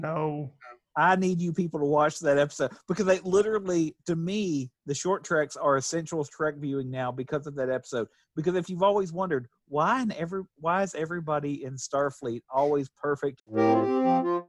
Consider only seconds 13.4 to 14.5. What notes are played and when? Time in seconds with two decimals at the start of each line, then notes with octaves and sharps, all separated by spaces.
13.49 A2
13.56 G4 A#4
13.67 C4
13.74 F4
13.80 G4
13.86 C4
14.04 F3 G4
14.22 F3 F4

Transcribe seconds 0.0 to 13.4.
No. I need you people to watch that episode because they literally, to me, the short treks are essential trek viewing now because of that episode. Because if you've always wondered why in every why is everybody in Starfleet always perfect